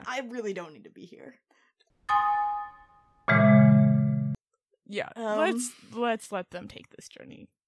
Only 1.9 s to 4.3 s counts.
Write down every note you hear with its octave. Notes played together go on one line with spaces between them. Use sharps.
G#5 C6 D#6 A6
A#2 C#3 E3 G#3